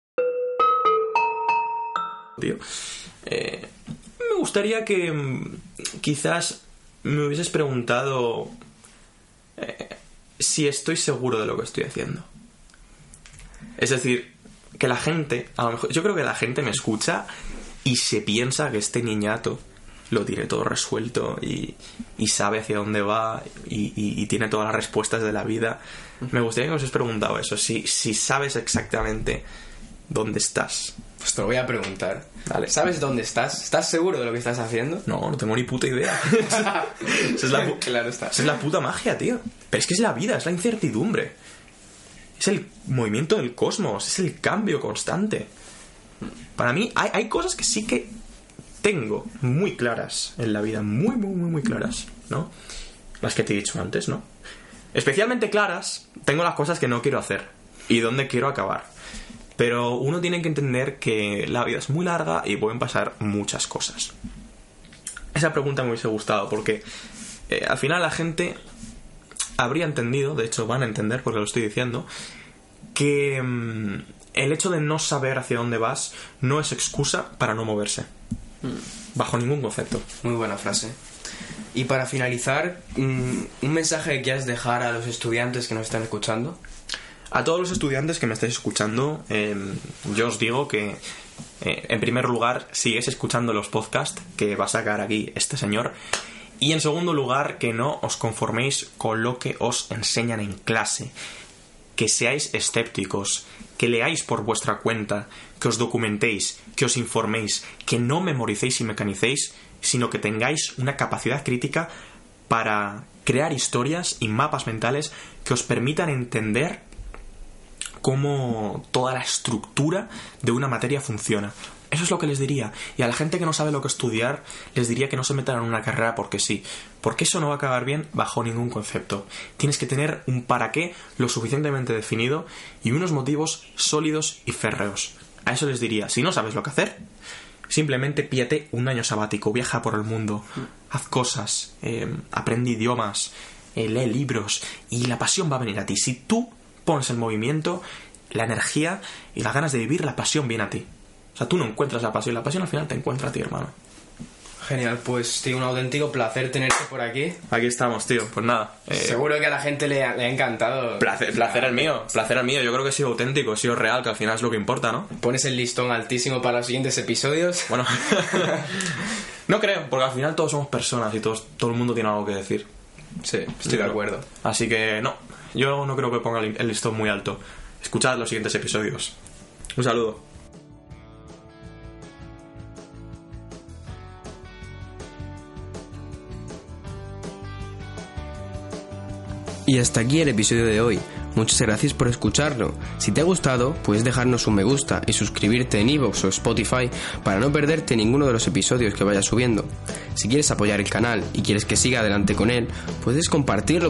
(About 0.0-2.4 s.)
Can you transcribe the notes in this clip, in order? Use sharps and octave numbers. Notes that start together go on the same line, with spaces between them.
B4
A#4
A4
A#5
A#5
E6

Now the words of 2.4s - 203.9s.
tío. Eh, me gustaría que mm, quizás me hubieses preguntado eh, si estoy seguro de lo que estoy haciendo. Es decir, que la gente, a lo mejor, yo creo que la gente me escucha y se piensa que este niñato lo tiene todo resuelto y, y sabe hacia dónde va y, y- y tiene todas las respuestas de la vida. Me gustaría que os hayas preguntado eso, si, si sabes exactamente dónde estás. Pues te lo voy a preguntar. ¿Sabes dónde estás? ¿Estás seguro de lo que estás haciendo? No, no tengo ni puta idea. esa, es la, claro está. esa es la puta magia, tío. Pero es que es la vida, es la incertidumbre. Es el movimiento del cosmos, es el cambio constante. Para mí hay, hay cosas que sí que tengo muy claras en la vida, muy, muy, muy, muy claras, ¿no? Las que te he dicho antes, ¿no? Especialmente claras, tengo las cosas que no quiero hacer y dónde quiero acabar. Pero uno tiene que entender que la vida es muy larga y pueden pasar muchas cosas. Esa pregunta me hubiese gustado porque eh, al final la gente habría entendido, de hecho van a entender porque lo estoy diciendo, que mm, el hecho de no saber hacia dónde vas no es excusa para no moverse. Bajo ningún concepto. Muy buena frase. Y para finalizar, mm, un mensaje que quieras dejar a los estudiantes que nos están escuchando. A todos los estudiantes que me estáis escuchando, eh, yo os digo que, eh, en primer lugar, sigues escuchando los podcasts que va a sacar aquí este señor. Y en segundo lugar, que no os conforméis con lo que os enseñan en clase. Que seáis escépticos, que leáis por vuestra cuenta, que os documentéis, que os informéis, que no memoricéis y mecanicéis, sino que tengáis una capacidad crítica para crear historias y mapas mentales que os permitan entender cómo toda la estructura de una materia funciona. Eso es lo que les diría. Y a la gente que no sabe lo que estudiar, les diría que no se metan en una carrera porque sí. Porque eso no va a acabar bien bajo ningún concepto. Tienes que tener un para qué lo suficientemente definido y unos motivos sólidos y férreos. A eso les diría, si no sabes lo que hacer, simplemente píate un año sabático, viaja por el mundo, haz cosas, eh, aprende idiomas, eh, lee libros y la pasión va a venir a ti. Si tú pones el movimiento, la energía y las ganas de vivir, la pasión viene a ti. O sea, tú no encuentras la pasión, la pasión al final te encuentra a ti, hermano. Genial, pues tío, un auténtico placer tenerte por aquí. Aquí estamos, tío. Pues nada. Eh, Seguro que a la gente le ha, encantado. Placer, placer el mío, placer el mío. Yo creo que he sido auténtico, he sido real, que al final es lo que importa, ¿no? Pones el listón altísimo para los siguientes episodios. Bueno, no creo, porque al final todos somos personas y todos, todo el mundo tiene algo que decir. Sí, estoy de acuerdo. Así que no, yo no creo que ponga el listón muy alto. Escuchad los siguientes episodios. Un saludo. Y hasta aquí el episodio de hoy. Muchas gracias por escucharlo. Si te ha gustado, puedes dejarnos un me gusta y suscribirte en iVoox o Spotify para no perderte ninguno de los episodios que vaya subiendo. Si quieres apoyar el canal y quieres que siga adelante con él, puedes compartirlo